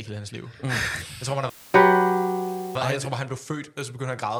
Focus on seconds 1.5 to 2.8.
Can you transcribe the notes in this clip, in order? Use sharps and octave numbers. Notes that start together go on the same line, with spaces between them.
F#3 G4 B4 F#5